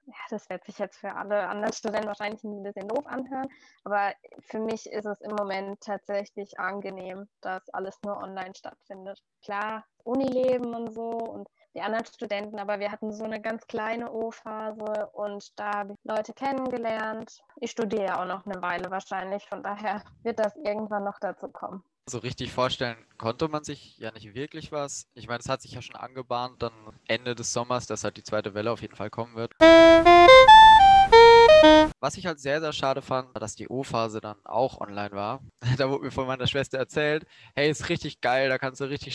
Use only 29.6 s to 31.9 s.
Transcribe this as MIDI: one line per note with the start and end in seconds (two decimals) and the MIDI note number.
29.61 29.98 64
30.06 30.25 65
30.28 30.42 72
30.48 30.76 81
30.79 31.03 79
31.13 31.44 70
31.48 31.63 75
31.63 31.82 63